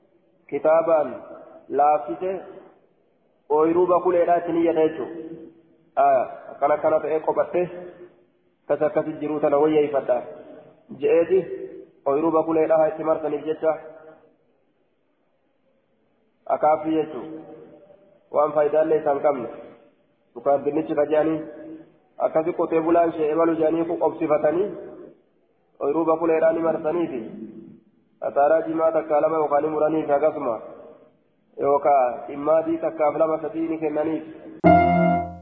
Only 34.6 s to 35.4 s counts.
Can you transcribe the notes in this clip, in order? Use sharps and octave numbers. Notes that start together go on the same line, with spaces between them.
F2 D#4 E5 F5